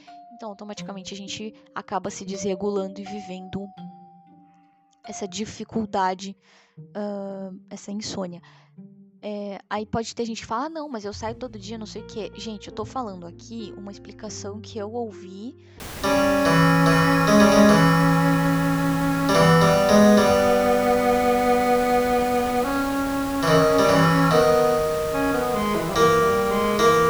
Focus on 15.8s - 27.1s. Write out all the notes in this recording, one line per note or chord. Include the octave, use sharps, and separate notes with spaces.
G3 C#4
E3
E3
G#3
G3
G#3
E3
G3
E3 B3
G3
G#3
G3
C#4
E3
D#3
G3
E3
D#3 B3
C#4
B3
G#3
E3
G3
E3 A#3
G3
G#3
E3 A#3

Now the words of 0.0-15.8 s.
Então, automaticamente a gente acaba se desregulando e vivendo essa dificuldade, uh, essa insônia. É, aí pode ter gente que fala, ah, não, mas eu saio todo dia, não sei o quê. Gente, eu tô falando aqui uma explicação que eu ouvi